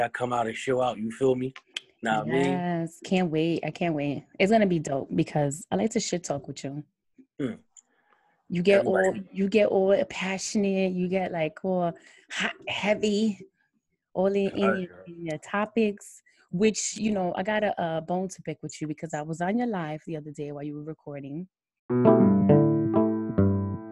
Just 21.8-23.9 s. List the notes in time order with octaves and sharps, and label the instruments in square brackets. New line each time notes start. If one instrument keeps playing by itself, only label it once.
[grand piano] B2
[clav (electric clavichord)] A3 E4 G4
[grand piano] G2
[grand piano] A2 [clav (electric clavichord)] D3
[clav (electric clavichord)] A3 E4 G4
G2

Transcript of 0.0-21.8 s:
y'all come out and show out. You feel me? Nah, yes, me. can't wait. I can't wait. It's gonna be dope because I like to shit talk with you. Hmm. You get Everybody. all you get all passionate. You get like all hot, heavy, all in, in, your, in your topics. Which you know, I got a, a, bone to pick with you because I was on your live the other day while you were recording,